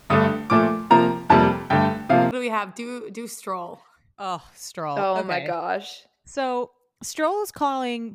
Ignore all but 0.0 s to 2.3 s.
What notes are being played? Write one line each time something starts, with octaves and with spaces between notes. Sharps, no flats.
G2 D3 A3 D#6
A#2 F3 A3 D6
C3 F3 A#3 A#5
F2 C3 G3 A#3 A5
G2 D3 A3 G5
C3 F3 A#3 F5